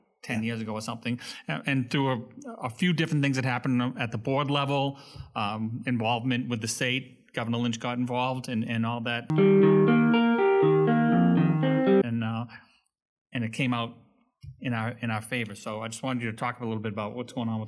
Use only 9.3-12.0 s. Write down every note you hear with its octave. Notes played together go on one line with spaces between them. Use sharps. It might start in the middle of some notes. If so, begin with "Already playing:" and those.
Already playing: D#3
G3
D#3
A#3
A#4
G4
D#3
A#3
F2
D#3
C4
G3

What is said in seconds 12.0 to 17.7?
And, uh, and it came out in our in our favor. So I just wanted you to talk a little bit about what's going on with